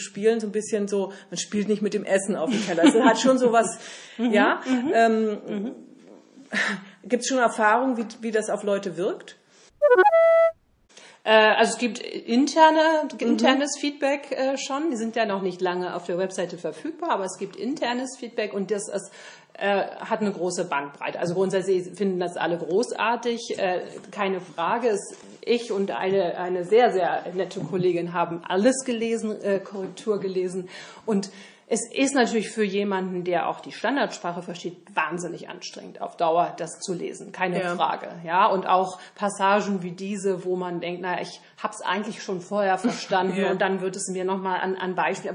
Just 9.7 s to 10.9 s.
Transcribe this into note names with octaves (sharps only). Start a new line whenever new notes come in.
D5
B4
F#4
G#5
E5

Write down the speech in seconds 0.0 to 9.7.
spielen, so ein bisschen so, man spielt nicht mit dem Essen auf dem Teller. Also hat schon sowas, mhm, ja. Mhm, ähm, mhm. Gibt es schon Erfahrung, wie, wie das auf Leute wirkt?